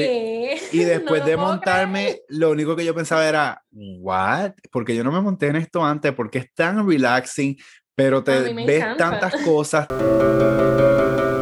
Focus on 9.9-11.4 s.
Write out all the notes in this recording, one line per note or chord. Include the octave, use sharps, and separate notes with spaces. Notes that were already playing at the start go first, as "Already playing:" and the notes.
Already playing: C3
A2
C3
C#3
C3
C#3
C3
C3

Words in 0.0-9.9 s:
¿Qué? Y después No de montarme, lo único que yo pensaba era, ¿what? Porque yo no me monté en esto antes, porque es tan relaxing, pero te ves encanta. tantas cosas,